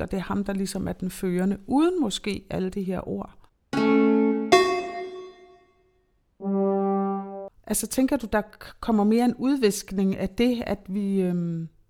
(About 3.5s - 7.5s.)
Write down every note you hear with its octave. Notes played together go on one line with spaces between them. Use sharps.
A3 C#4
F#4 F5
G3